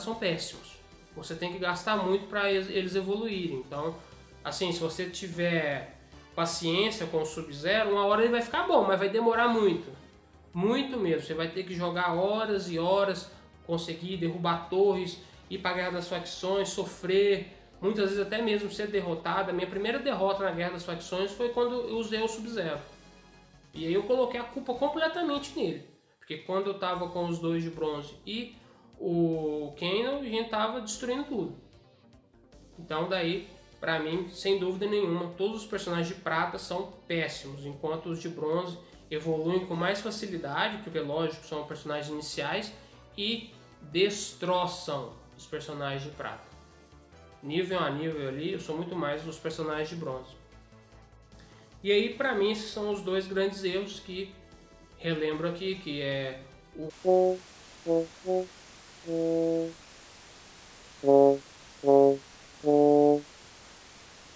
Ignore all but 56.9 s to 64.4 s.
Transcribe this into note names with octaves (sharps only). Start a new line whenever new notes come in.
F#3
E3
F#3
E3
C#3
C#3
D3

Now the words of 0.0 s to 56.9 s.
são péssimos. Você tem que gastar muito para eles evoluírem. Então, assim, se você tiver paciência com o Sub-Zero, uma hora ele vai ficar bom, mas vai demorar muito. Muito mesmo. Você vai ter que jogar horas e horas, conseguir derrubar torres, ir para a Guerra das Facções, sofrer, muitas vezes até mesmo ser derrotado. A minha primeira derrota na Guerra das Facções foi quando eu usei o Sub-Zero. E aí eu coloquei a culpa completamente nele. Porque quando eu tava com os dois de bronze e o Kano, a gente tava destruindo tudo. Então daí, para mim, sem dúvida nenhuma, todos os personagens de prata são péssimos, enquanto os de bronze evoluem com mais facilidade, porque lógico, são personagens iniciais e destroçam os personagens de prata. Nível a nível ali, eu sou muito mais dos personagens de bronze. E aí, para mim, esses são os dois grandes erros que relembro aqui, que é o